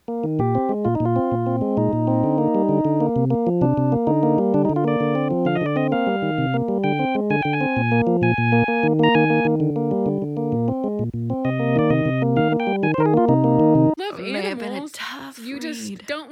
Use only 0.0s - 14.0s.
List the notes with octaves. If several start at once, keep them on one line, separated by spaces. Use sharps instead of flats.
A#3
D#3
A#2 G4
C4
G#3
A#2 F4
D#4
A#2
F4
C4
A#2
C4
G#3
A#2 D#4
A#2
C4
D3
A#3
G3
D3
D3
A#3
C3
A#3
F3
C3 D4
C3
A#3
D3 D#4
A#3
G3
D3 D4
D#4
D3
F4
A#3 D5
D3
C4
F3
D3 F5
D#5
D3 D5
C4 D#5
A#3 F5
G3
D#3
C3
A#3
G3
D3 G5
C4
G#3
D3 G#5
D3 G5
G#5
C4
A#2
A#3
F3
A#2 G#5
A#2
A#3
A#3
D#3
A#3 A#5
D#3 G#5
A#3
D#3
D3
A#3
G3
D3
D3
A#3
A#2
C4
G#3
A#2
A#2
C4
C3 D#5
A#3
D#3 D5
C3 D#5
C3
A#3
D#3 F5
A#3
G5
G3
D#3 G#5
C5
D#3 A#4
G#4
A#3 F4
C3 D#4
A#3
D#3
C3